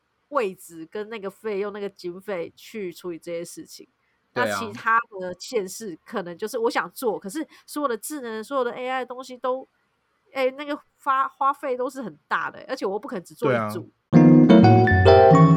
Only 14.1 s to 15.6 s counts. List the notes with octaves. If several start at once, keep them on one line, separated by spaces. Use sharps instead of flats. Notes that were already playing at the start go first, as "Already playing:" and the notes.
D#3 F3 A#3 B3 D#4
F#3 A3 A#3 E4 A#4 C#5
A2 F#4 F#5
F#2 A6
G4 A#4 C5 E5 G5
D#3 E3 C#4 C#6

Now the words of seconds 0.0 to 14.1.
位置跟那个费用、那个经费去处理这些事情。那其他的县市可能就是我想做，可是所有的智能、所有的 AI 的东西都，哎，那个花花费都是很大的，而且我不可能只做一组，